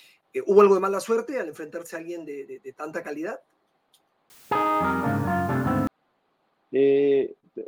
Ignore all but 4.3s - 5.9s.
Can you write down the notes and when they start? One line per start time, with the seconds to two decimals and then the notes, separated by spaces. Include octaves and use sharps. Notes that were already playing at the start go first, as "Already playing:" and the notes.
4.51 D#4 G#4
4.81 F2 G3 A#4
5.03 G#2 C#3 A#3 D4
5.24 F#2 F4
5.49 C3 F3 G3 A3 D4
5.65 D#2 G#2 D3 A3 B3 C4